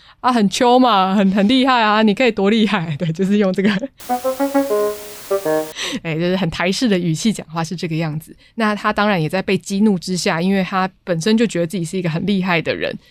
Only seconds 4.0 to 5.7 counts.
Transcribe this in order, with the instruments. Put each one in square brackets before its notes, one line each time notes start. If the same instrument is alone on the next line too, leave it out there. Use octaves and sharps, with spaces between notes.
[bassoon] B3
C4
C#4
C#4
G#3
G3
D#3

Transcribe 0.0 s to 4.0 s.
啊，很秋嘛，很很厉害啊，你可以多厉害？” 对，就是用这个，